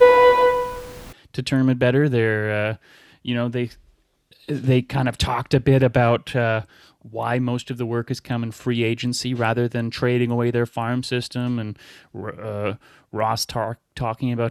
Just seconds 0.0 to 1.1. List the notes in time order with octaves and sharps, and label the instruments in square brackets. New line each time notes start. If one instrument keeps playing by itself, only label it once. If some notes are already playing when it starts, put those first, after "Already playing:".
Already playing: [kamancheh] B4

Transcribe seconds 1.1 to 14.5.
to term it better. They're, uh, you know, they they kind of talked a bit about uh, why most of the work has come in free agency rather than trading away their farm system, and uh, Ross talk, talking about